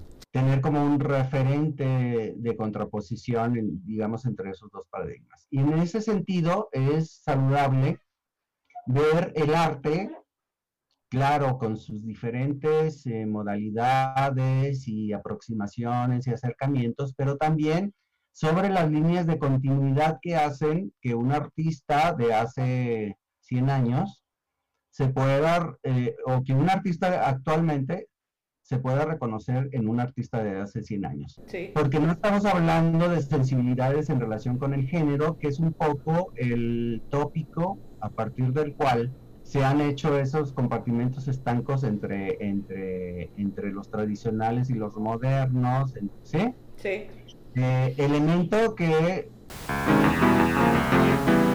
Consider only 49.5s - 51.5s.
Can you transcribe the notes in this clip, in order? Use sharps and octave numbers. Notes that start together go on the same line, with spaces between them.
C#2
C3 D#3 G#3 C#4
E2
B2 G3 B3 E4
E2
C#3 F3 A#3
C2
C3 F3 A3
C#3
E3 G3 B3 E4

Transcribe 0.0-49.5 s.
tener como un referente de contraposición, digamos, entre esos dos paradigmas. Y en ese sentido es saludable ver el arte, claro, con sus diferentes eh, modalidades y aproximaciones y acercamientos, pero también sobre las líneas de continuidad que hacen que un artista de hace 100 años se pueda, eh, o que un artista actualmente se pueda reconocer en un artista de hace 100 años. Porque no estamos hablando de sensibilidades en relación con el género, que es un poco el tópico a partir del cual se han hecho esos compartimentos estancos entre, entre, entre los tradicionales y los modernos, ¿sí? Sí. Eh, elemento que